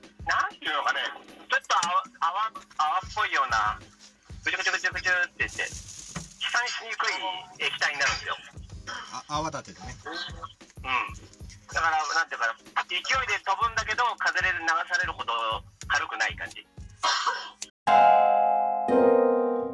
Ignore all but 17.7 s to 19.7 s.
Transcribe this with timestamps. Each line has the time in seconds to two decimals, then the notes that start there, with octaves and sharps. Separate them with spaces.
17.87 G#3 C4 F5 F#5 G#5
18.88 B3 C4 A#4 D#5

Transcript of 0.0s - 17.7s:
なんていうのかね、ちょっと泡泡泡っぽいような、ぐちゅぐちゅぐちゅぐちゅって言って、飛散しにくい液体になるんですよ。あ泡立ててねうん。だから、なんていうかな、勢いで飛ぶんだけど、風で流されるほど軽くない感じ。